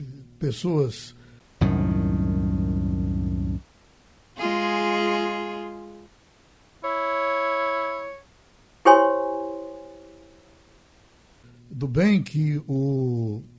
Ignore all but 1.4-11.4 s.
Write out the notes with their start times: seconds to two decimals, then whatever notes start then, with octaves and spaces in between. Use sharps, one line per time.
1.61 C2 F#2 A2 D#3
4.37 G#3 F4 G#4
6.84 E4 C#5
8.85 E4 G4 C5 C#5 G#5 C6